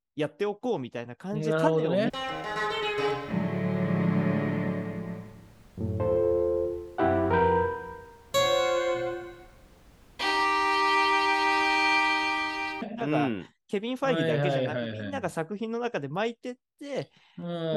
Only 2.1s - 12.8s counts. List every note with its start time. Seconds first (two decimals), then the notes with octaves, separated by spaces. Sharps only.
2.13 C4
2.28 D#2
2.44 G#3
2.56 G#3
2.70 A4
2.82 G#4
2.98 C3
3.28 A2 D3 F3 F#3 G#3
5.78 F#2 A2
6.00 D#2 F4 A4 C5
6.98 F#2 C4 E4 G4 F#5
7.30 F2 A#4 B4 A#5 B5 G6
8.34 F4 C5 C#5 F#5
10.19 D#4 G4